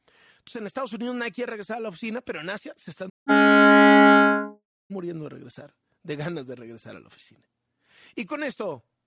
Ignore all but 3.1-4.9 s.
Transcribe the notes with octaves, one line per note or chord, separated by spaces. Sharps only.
G#3 C#4